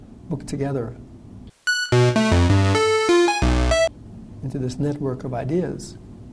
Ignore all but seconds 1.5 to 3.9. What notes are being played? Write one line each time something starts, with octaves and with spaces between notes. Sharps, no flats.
F#6
B2
A3
F2
G2
A4
F4
G#5
B1
E5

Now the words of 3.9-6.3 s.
into this network of ideas.